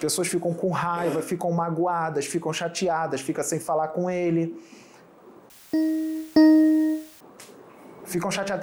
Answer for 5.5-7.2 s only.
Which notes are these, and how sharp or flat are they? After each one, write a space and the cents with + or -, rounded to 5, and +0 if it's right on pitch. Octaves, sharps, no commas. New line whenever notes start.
D#4 +25
D#4 +5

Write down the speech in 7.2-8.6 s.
ficam chateados